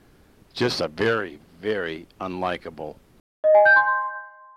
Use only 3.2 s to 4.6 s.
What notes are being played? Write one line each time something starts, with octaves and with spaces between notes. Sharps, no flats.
D#5
G#5
G6
C6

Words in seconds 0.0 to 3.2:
Just a very, very unlikable